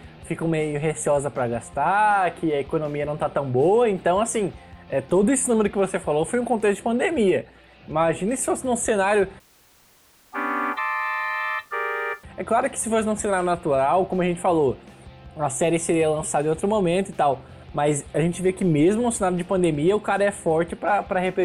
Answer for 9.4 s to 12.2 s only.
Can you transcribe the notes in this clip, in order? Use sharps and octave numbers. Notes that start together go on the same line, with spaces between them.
B3 C#4 D4 G4
D#5 A5 C6 D6 E6
G4 G#4 A#4 D5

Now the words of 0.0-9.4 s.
ficam meio receosa para gastar, que a economia não tá tão boa. Então, assim, é, todo esse número que você falou foi um contexto de pandemia. Imagina se fosse num cenário.